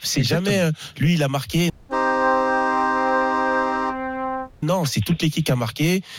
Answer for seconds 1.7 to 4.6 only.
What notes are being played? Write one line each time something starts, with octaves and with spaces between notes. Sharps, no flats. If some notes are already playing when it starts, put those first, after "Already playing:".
C4 D#4 G4 C5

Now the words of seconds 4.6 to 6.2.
Non, c'est toute l'équipe qui a marqué.